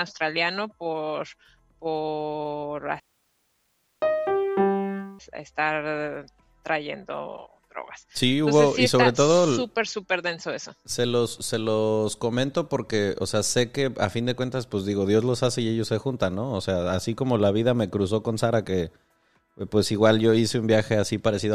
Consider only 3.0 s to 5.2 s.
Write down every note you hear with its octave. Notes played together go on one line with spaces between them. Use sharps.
D#5
G4
G3